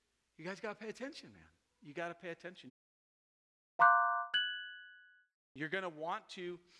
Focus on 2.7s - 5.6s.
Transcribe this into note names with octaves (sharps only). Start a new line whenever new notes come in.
F5 A#5 C6 D6 F#6 G6
F#6 G#6 F#7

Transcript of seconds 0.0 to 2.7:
you guys got to pay attention, man you got to pay attention.